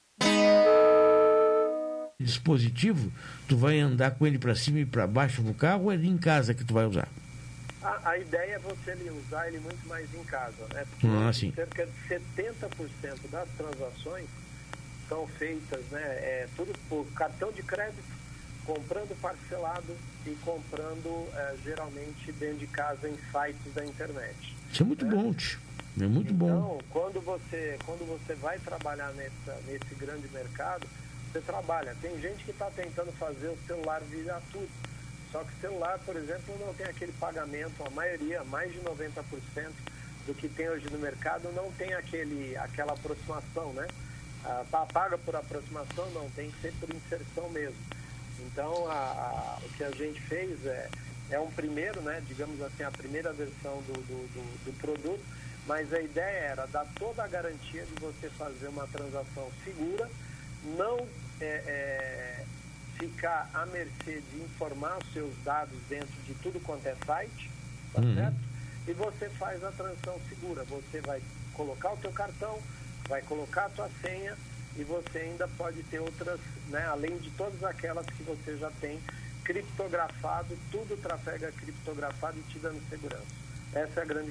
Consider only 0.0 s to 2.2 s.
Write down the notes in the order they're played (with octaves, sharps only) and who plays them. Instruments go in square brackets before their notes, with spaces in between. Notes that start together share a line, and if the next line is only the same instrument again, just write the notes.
[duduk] G#3 [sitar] B3 D#4
[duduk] A4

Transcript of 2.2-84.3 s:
dispositivo, tu vai andar com ele para cima e para baixo no carro ou é em casa que tu vai usar? A, a ideia é você usar ele muito mais em casa, né? Porque Ah, cerca de 70% das transações são feitas, né? É, tudo por cartão de crédito, comprando parcelado e comprando eh, geralmente dentro de casa em sites da internet. Isso é muito bom, tio. É muito bom. Então, quando você, quando você vai trabalhar nessa, nesse grande mercado, você trabalha. Tem gente que está tentando fazer o celular virar tudo. Só que o celular, por exemplo, não tem aquele pagamento, a maioria, mais de 90% do que tem hoje no mercado, não tem aquele, aquela aproximação, né? Tá, paga por aproximação, não, tem que ser por inserção mesmo. Então, a- a- o que a gente fez é, é um primeiro, né, digamos assim, a primeira versão do, do, do- do produto, mas a ideia era dar toda a garantia de você fazer uma transação segura, não é, é, ficar à mercê de informar os seus dados dentro de tudo quanto é site, tá Uhum. certo? E você faz a transação segura. Você vai colocar o teu cartão, vai colocar a tua senha e você ainda pode ter outras, né, além de todas aquelas que você já tem criptografado, tudo trafega criptografado e te dando segurança. Essa é a grande